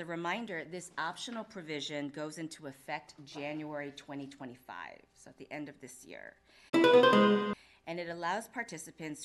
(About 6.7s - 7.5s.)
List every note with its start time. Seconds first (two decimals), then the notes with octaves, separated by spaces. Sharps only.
6.74 E4
6.84 B4
6.93 B3
7.03 C5
7.13 G#3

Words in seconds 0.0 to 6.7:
a reminder, this optional provision goes into effect January 2025, so at the end of this year.